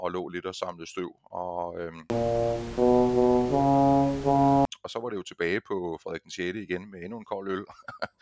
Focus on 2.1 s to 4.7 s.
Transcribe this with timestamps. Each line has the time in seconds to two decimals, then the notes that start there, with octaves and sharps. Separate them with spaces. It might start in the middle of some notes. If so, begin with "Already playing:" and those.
Already playing: A#2
2.77 B2
3.13 B2
3.51 C#3
4.25 C#3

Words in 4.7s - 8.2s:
og så var det jo tilbage på Frederik den 6. igen med endnu en kold øl.